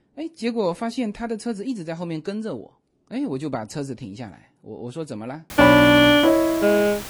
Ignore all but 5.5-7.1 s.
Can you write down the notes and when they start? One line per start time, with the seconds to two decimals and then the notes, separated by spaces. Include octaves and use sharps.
5.58 B1 D4 C#5 B5
6.23 E4 C#5 D#5
6.62 G#3